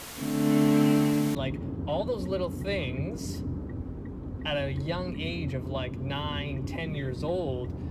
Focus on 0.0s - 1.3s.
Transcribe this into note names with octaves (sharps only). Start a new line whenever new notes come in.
D3 A3 C4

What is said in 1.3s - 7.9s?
Like all those little things at a young age of like nine, ten years old,